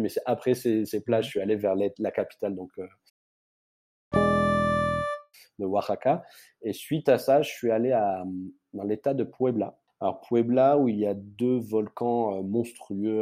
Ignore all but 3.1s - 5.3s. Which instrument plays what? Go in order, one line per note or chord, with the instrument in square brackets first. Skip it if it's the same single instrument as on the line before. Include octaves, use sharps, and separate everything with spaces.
[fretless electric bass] E1 G#3 [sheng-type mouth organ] D5